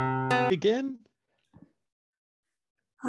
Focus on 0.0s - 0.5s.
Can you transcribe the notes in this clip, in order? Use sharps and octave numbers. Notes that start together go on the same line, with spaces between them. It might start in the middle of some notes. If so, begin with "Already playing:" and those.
Already playing: C3
B3